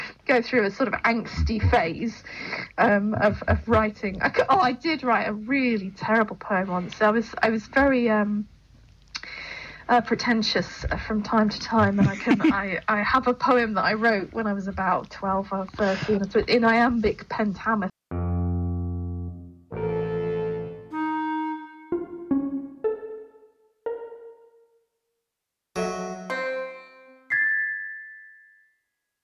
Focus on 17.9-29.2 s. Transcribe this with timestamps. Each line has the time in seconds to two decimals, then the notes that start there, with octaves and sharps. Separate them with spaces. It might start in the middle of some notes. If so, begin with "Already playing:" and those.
18.11 F2
19.72 A1 F2 F3 A4 A#4
20.91 D#4
21.92 F4
22.31 C#4
22.84 A4
23.86 A#4
25.76 F#3 A4 D#5 E5
26.30 C4
27.30 G#6 A6 B6 C7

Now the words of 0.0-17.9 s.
go through a sort of angsty phase um, of, of writing. I, oh, I did write a really terrible poem once. I was I was very um, uh, pretentious uh, from time to time, and I can I, I have a poem that I wrote when I was about twelve or thirteen, in iambic pentameter.